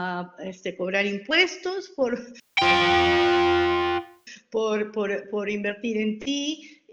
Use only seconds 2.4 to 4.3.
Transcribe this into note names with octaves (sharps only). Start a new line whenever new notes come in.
F4 G5